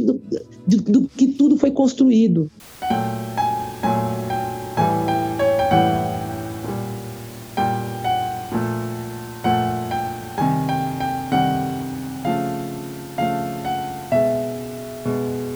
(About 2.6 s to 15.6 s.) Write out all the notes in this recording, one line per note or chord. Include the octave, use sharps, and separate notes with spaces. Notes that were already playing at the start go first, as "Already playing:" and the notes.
F#5
A#2 F#3 A3 G5
G#5
A#2 F#3 A3 G#5
G5
A2 E3 G3 G#5
G5
C#5
G5
A2 E3 G3 F#5
A#2 G3
A#2 G3 G5
F#5
A#2 F3 A3
A#2 F3 A3 F#5
G5
C3 D#3 G3 G#5
G5
G5
C3 D#3 G3 F#5
C#3 F3 A3 F5
C#3 F3 A3 F5
F#5
B2 G#3 E5
B2 G#3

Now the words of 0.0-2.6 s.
do, do, do, que tudo foi construído.